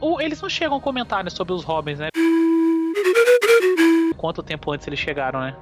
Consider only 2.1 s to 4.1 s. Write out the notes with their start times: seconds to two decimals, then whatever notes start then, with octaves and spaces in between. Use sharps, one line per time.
2.15 E4
2.95 G#4
3.04 F#4
3.14 A#4
3.26 B4
3.42 G#4
3.47 A#4
3.61 F#4
3.77 E4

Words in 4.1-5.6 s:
Quanto tempo antes eles chegaram, né?